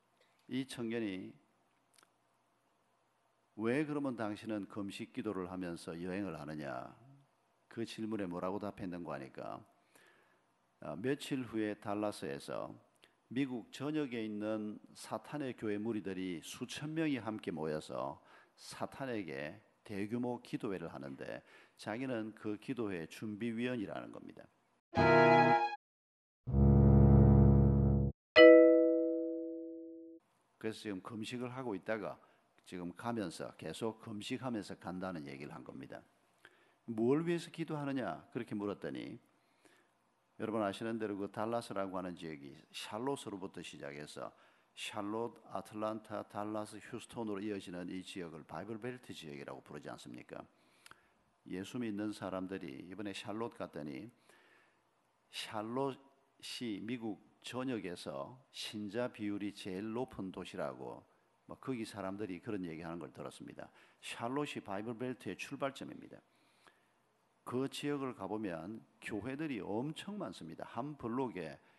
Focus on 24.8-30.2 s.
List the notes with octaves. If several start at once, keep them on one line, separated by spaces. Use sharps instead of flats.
B2 D#3 E4 F4 A#4 E5 G#5
C#2 A2
E4 B4 D#5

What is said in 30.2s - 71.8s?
그래서 지금 금식을 하고 있다가 지금 가면서 계속 금식하면서 간다는 얘기를 한 겁니다. 뭘 위해서 기도하느냐 그렇게 물었더니 여러분 아시는 대로 그 달라스라고 하는 지역이 샬롯으로부터 시작해서 샬롯, 아틀란타, 달라스, 휴스톤으로 이어지는 이 지역을 바이블 벨트 지역이라고 부르지 않습니까? 예수 믿는 사람들이 이번에 샬롯 갔더니 샬롯이 미국 전역에서 신자 비율이 제일 높은 도시라고 뭐 거기 사람들이 그런 얘기하는 걸 들었습니다. 샬롯이 바이블 벨트의 출발점입니다. 그 지역을 가보면 교회들이 엄청 많습니다. 한 블록에